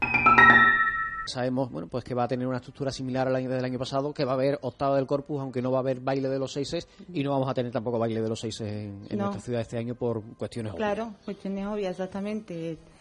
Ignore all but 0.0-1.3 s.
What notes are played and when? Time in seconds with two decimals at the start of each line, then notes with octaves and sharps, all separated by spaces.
0.02 D#7
0.14 D7
0.26 E6
0.38 A#6
0.50 A6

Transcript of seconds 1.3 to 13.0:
Sabemos, bueno, pues que va a tener una estructura similar al año del año pasado, que va a haber octava del Corpus, aunque no va a haber baile de los seises, y no vamos a tener tampoco baile de los seises en, en No. nuestra ciudad este año por cuestiones obvias. Claro, cuestiones obvias, exactamente.